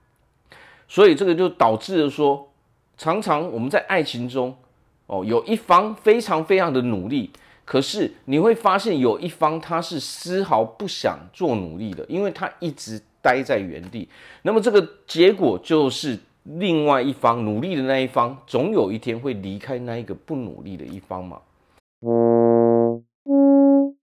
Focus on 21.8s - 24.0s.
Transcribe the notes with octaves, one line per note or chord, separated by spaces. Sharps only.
A#2
C#4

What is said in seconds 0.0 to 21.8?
所以这个就导致了说，常常我们在爱情中，哦，有一方非常非常的努力，可是你会发现有一方他是丝毫不想做努力的，因为他一直待在原地。那么这个结果就是，另外一方努力的那一方，总有一天会离开那一个不努力的一方嘛。